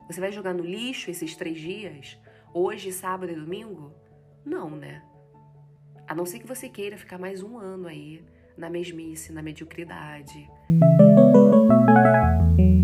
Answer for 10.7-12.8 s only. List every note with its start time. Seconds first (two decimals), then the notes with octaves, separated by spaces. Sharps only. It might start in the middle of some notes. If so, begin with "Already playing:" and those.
Already playing: E3
10.81 C#3 E5
10.99 G#3 D5
11.17 B3 C#5
11.34 G#3 B4
11.52 A3 C#5
11.69 B2 E5
11.88 A3 G#5
11.96 F#5
12.05 A3 E5
12.14 G#5
12.23 E2
12.40 E2
12.59 F#3